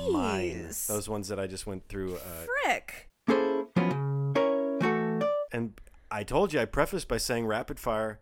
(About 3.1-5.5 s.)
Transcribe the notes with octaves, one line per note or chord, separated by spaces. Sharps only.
A#3 C#4 E4 G#4 A4 C5
F3 F#3 B3 C#4 E4 F4
C#3
C#4 E4 A#4 C#5
E3 A3 F#4 A4
D5